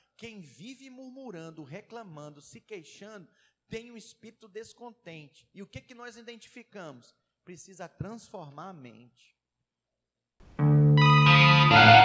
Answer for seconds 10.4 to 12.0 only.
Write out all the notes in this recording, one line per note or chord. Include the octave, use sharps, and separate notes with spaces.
D2
B5 D#6
F3
A2 D4 D#4 F5 F#5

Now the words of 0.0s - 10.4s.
Quem vive murmurando, reclamando, se queixando, tem um espírito descontente. E o que, que nós identificamos? Precisa transformar a mente.